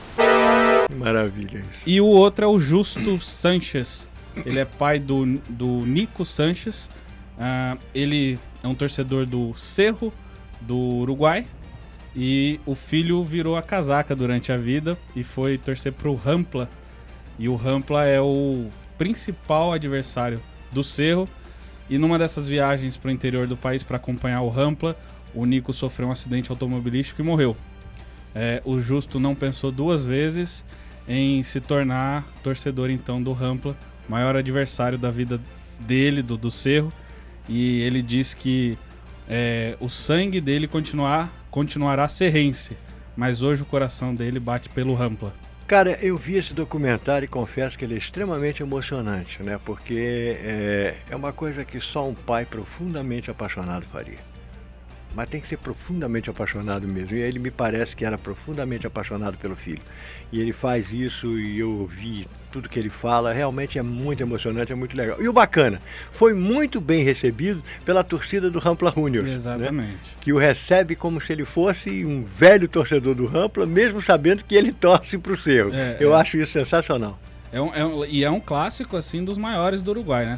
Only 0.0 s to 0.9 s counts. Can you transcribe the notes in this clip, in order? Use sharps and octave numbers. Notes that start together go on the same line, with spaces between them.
A#3 G4 A4 B4 D#5 E5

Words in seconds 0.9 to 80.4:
Maravilha. E o outro é o Justo Sanches. Ele é pai do, do Nico Sanches. Ah, ele é um torcedor do Cerro, do Uruguai. E o filho virou a casaca durante a vida e foi torcer pro Rampla. E o Rampla é o principal adversário do Cerro. E numa dessas viagens para o interior do país para acompanhar o Rampla, o Nico sofreu um acidente automobilístico e morreu. É, o Justo não pensou duas vezes em se tornar torcedor então do Rampla, maior adversário da vida dele, do, do Cerro. E ele diz que é, o sangue dele continuar, continuará serrense, mas hoje o coração dele bate pelo Rampla. Cara, eu vi esse documentário e confesso que ele é extremamente emocionante, né? Porque é, é uma coisa que só um pai profundamente apaixonado faria. Mas tem que ser profundamente apaixonado mesmo. E ele me parece que era profundamente apaixonado pelo filho. E ele faz isso e eu ouvi tudo que ele fala. Realmente é muito emocionante, é muito legal. E o bacana, foi muito bem recebido pela torcida do Rampla Juniors. né? Exatamente. que o recebe como se ele fosse um velho torcedor do Rampla, mesmo sabendo que ele torce para o Cerro. É, Eu é. acho isso sensacional. É um, é um- e é um clássico assim dos maiores do Uruguai, né?